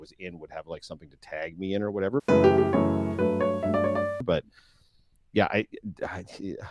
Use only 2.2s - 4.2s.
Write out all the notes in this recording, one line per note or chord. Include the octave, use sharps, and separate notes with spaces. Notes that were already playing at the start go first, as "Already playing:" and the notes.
F#2 C#3 E3 A3 B4
G4
G4
F#2 C#3 E3 A3 C#5
G2 F#3 A3 B4
C#5
G2 F#3 A3 E5
D5
C#5
D5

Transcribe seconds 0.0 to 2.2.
was in would have like something to tag me in or whatever.